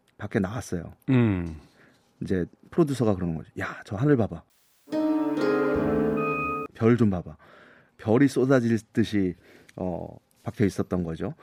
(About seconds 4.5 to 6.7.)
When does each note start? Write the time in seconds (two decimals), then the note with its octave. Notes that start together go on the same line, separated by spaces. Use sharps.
4.92 D3 D#4
5.37 C4 G#4 A#4
5.74 D#2 A3
6.17 D#6